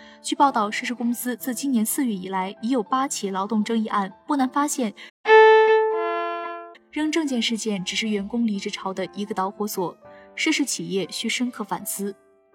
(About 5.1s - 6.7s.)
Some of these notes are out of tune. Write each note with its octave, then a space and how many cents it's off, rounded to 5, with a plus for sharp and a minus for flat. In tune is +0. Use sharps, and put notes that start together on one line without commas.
A4 -5
F4 -40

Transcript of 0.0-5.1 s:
据报道，涉事公司自今年四月以来已有八起劳动争议案。不难发现，